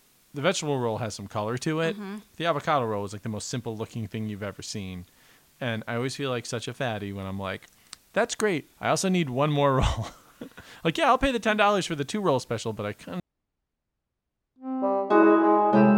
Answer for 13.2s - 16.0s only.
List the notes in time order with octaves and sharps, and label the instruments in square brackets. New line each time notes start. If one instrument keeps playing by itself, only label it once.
[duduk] C4
[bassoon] G3
[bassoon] G#3 [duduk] E4 [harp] F#4
[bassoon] G#3
G#3
[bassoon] A2 [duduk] C3 [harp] G#3 G4 E6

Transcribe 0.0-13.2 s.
the vegetable roll has some color to it. Mhm. The avocado roll is like the most simple looking thing you've ever seen, and I always feel like such a fatty when I'm like, "That's great. I also need one more roll." like, yeah, I'll pay the ten dollars for the two roll special, but I kind